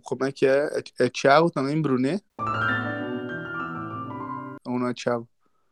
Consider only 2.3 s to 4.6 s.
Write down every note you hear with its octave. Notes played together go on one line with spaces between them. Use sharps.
A2 D6
E6
A2 F6
G6
B3 A6
D4
B2
B2
E3 G6
E3 F6
D6
B3 E6
A2 D6
C3 D6
D4 B5
C3 C6
D4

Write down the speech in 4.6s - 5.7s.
Ou não é Thiago?